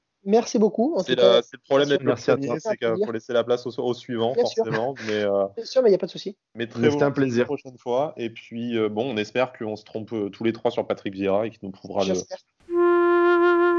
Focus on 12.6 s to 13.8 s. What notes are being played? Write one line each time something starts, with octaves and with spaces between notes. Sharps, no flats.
F4